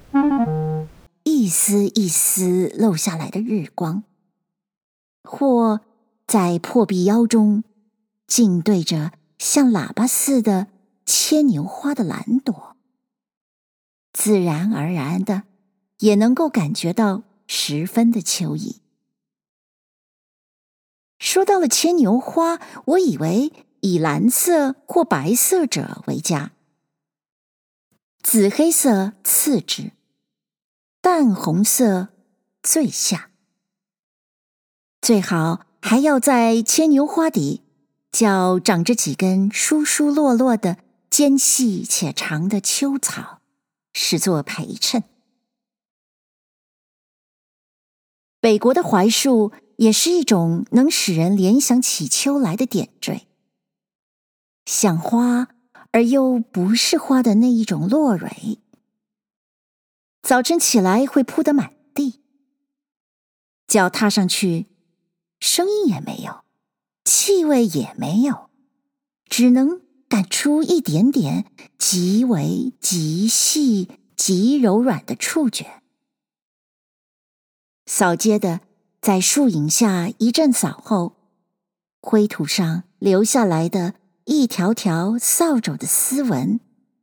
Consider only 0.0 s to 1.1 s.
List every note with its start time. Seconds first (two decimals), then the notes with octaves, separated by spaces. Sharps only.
0.15 C#4
0.23 D4
0.30 C#4
0.38 A#3
0.46 D#3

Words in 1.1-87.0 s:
一丝一丝漏下来的日光，或在破壁腰中静对着像喇叭似的。牵牛花的蓝朵，自然而然的也能够感觉到十分的秋意。说到了牵牛花，我以为以蓝色或白色者为佳，紫黑色次之，淡红色最下，最好还要在牵牛花底，脚长着几根疏疏落落的。尖细且长的秋草，视作陪衬。北国的槐树也是一种能使人联想起秋来的点缀，像花而又不是花的那一种落蕊。早晨起来会铺得满地，脚踏上去，声音也没有，气味也没有，只能。感出一点点极为极细、极柔软的触觉。扫街的在树影下一阵扫后，灰土上留下来的一条条扫帚的丝纹，